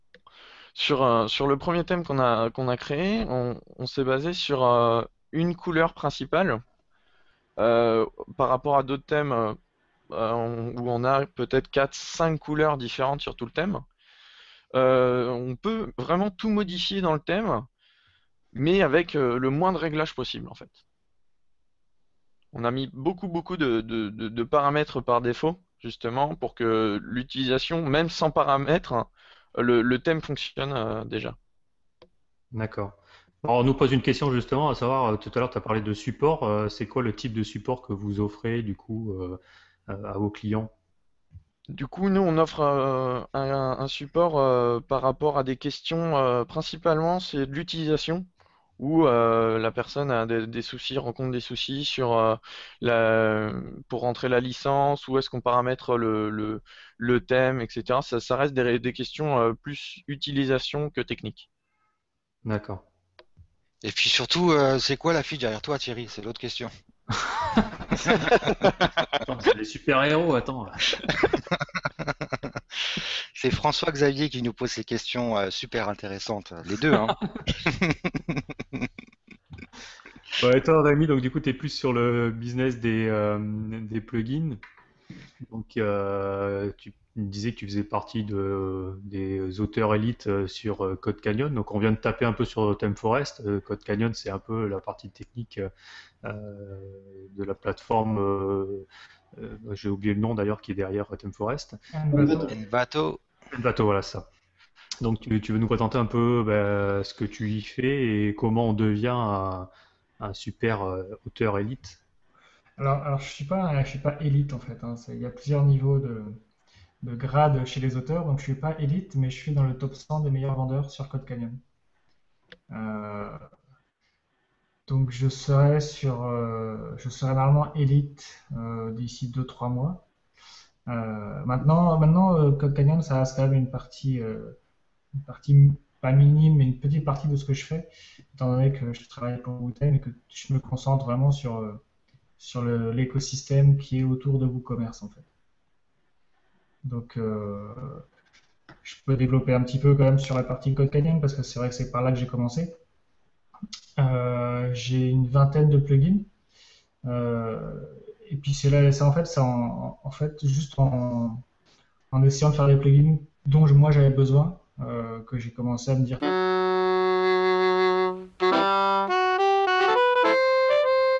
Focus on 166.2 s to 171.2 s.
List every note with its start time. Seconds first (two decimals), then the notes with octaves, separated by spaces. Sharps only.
166.21 D3 F#3
168.42 F#3
168.52 C3 E3 G3
169.10 F#4
169.38 G4
169.67 F#4
169.80 G4
169.88 A4
169.95 B4
170.15 B4
170.24 E4 A4 C5
170.70 D5
170.82 C5